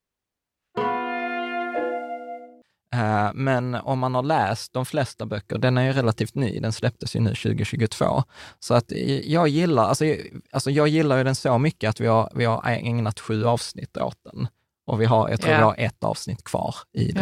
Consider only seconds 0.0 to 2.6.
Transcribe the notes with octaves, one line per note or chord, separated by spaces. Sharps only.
B3 F4 G#4 F5 C#6
D#4 B4 D#5